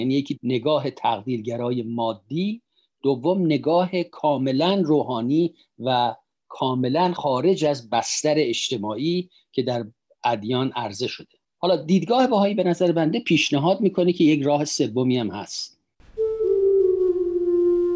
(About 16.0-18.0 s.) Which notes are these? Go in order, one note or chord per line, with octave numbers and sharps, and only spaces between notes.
A4
F#4
G4
F#4
F#4
F4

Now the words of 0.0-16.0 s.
یعنی یکی نگاه تقدیرگرای مادی دوم نگاه کاملا روحانی و کاملا خارج از بستر اجتماعی که در ادیان عرضه شده. حالا دیدگاه بهایی به نظر بنده پیشنهاد می‌کنه که یک راه سومی هم هست.